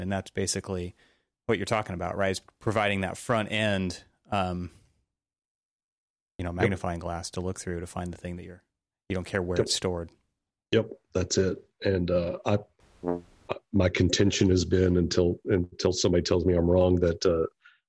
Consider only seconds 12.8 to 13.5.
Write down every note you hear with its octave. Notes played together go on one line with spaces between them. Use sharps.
F2